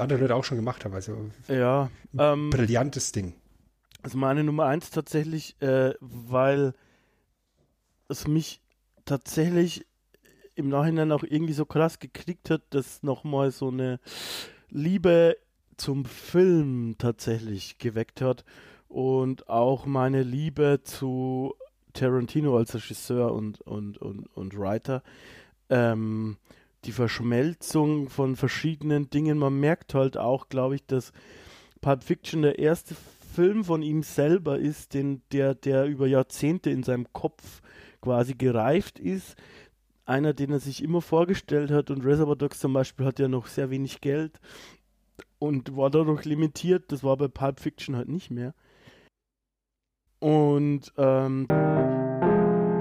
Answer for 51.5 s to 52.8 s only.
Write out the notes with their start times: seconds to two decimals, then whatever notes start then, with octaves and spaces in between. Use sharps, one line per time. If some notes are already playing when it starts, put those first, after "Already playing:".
Already playing: C3 D#3 G3
51.76 C3
52.22 F3 G#3